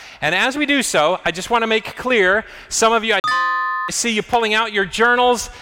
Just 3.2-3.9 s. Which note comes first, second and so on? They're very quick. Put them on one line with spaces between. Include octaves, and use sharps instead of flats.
D#6 A6 C6